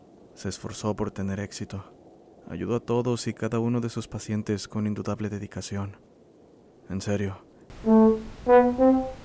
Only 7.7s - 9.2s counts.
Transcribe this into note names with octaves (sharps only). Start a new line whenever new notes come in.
A3
B3
C4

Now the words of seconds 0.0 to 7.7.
Se esforzó por tener éxito. Ayudó a todos y cada uno de sus pacientes con indudable dedicación. En serio,